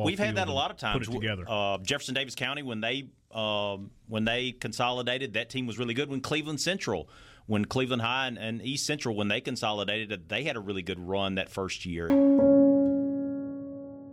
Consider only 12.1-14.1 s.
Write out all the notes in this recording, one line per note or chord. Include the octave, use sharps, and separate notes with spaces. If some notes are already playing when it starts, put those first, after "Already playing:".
Already playing: C#4
C#4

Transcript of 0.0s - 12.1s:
We've had that a lot of times. Put it together. Uh, Jefferson Davis County when they um, when they consolidated, that team was really good. When Cleveland Central, when Cleveland High and, and, East Central, when they consolidated, they had a really good run that first year.